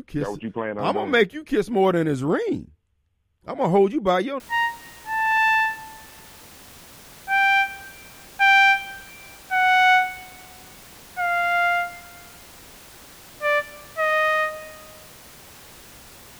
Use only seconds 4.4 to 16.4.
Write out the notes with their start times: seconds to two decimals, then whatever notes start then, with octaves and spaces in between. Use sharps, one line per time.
4.51 A#5
5.07 A5
7.30 G5
8.41 G5
9.53 F#5
11.19 F5
13.43 D5
13.98 D#5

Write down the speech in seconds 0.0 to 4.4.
Is kiss. that what you plan on I'm gonna make you kiss more than his ring. I'm gonna hold you by your